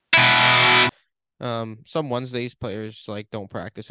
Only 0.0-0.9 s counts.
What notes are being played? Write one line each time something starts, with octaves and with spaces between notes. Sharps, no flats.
B2 E4